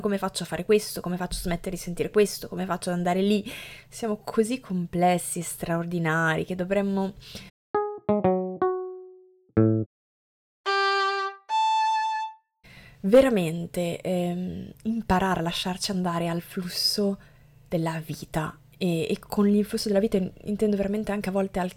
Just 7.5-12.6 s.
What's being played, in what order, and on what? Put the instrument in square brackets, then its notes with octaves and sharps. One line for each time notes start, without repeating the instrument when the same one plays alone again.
[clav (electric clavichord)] G#4
G#3
F#3
F#4
A2
[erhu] G4
A5